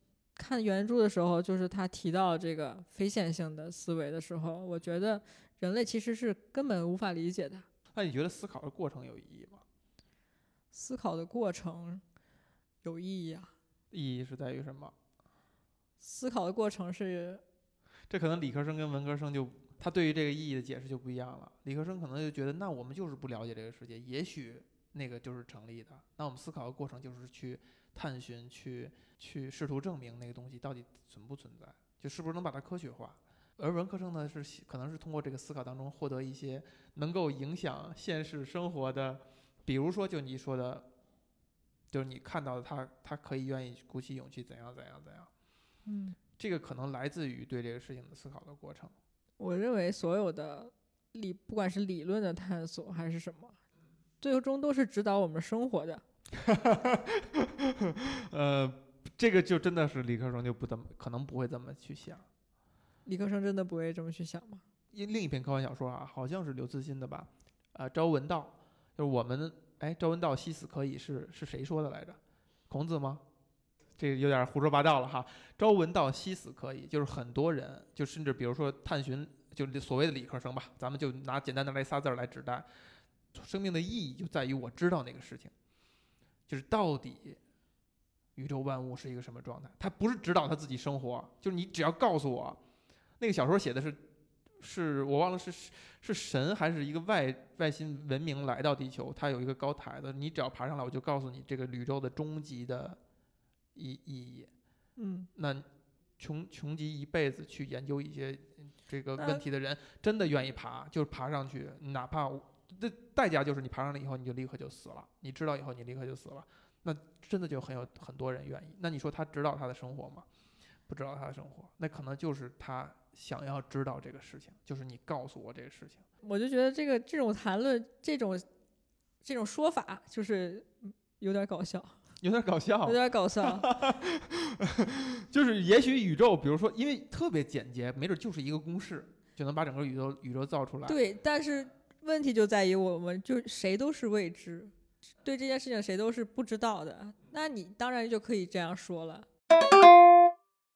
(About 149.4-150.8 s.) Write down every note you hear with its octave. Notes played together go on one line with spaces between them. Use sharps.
E4
C#5
G4
F4